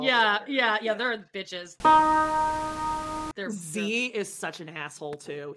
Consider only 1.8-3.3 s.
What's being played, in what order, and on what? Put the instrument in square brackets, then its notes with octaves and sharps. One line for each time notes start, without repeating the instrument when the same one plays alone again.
[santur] D#4 D#5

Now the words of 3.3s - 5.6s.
They're Z is such an asshole too.